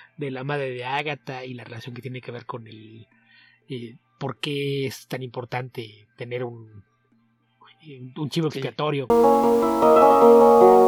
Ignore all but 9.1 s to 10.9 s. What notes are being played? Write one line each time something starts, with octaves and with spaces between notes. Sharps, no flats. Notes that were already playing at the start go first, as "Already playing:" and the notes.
Already playing: A#3 E4
C#4
A#3
E4
A#3 D#5
E5
C#4
D#5
A#3
C#4
F#3